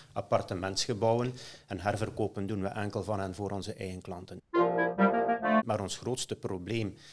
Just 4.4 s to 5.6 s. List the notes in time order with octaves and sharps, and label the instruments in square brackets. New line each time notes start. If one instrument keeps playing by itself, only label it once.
[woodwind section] C2 A#2 F3 F4
E4
C2 A#2 F3 G3
A#3
A#3
D3 F3 A3